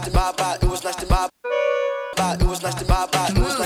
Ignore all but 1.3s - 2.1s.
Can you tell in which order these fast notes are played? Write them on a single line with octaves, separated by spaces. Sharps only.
B4 D5 C#5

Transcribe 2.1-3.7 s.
bye, it was nice to bye bye,